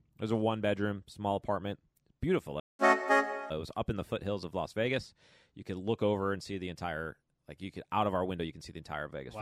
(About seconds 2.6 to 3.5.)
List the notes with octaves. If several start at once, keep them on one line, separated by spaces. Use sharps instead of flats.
A3 C#4 F#4 A4 D#5
C#4 G#4 D#5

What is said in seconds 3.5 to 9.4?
It was up in the foothills of Las Vegas. You could look over and see the entire like you could out of our window you can see the entire Vegas Wow.